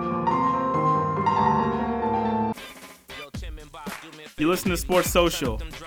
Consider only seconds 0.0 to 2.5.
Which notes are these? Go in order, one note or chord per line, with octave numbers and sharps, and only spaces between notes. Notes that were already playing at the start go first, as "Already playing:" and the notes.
Already playing: D#2 F3 D6
D#2
A#5
C3 C6
C4
D#3 C6
G2
G3 C6
A#5
D2 A5
A#5
A#3
A#3
A2 A5
G5
A3 A5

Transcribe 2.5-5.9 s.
You listen to Sports Social.